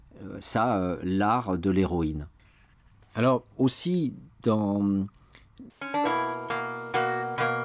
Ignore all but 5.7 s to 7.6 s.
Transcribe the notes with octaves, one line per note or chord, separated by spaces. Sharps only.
C#4
D4
B2 A#3 E4
B2 A#3
B2 A#3 F#4
B2 A#3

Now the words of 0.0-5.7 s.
euh, ça l'art de l'héroïne. Alors aussi, dans...